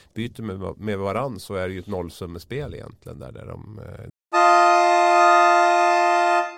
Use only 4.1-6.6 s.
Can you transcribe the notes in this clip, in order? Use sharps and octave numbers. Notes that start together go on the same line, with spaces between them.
F4 D#5 A5 D#6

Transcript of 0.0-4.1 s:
byter med, med varandra så är det ju ett nollsummespel egentligen där, där, de, eh,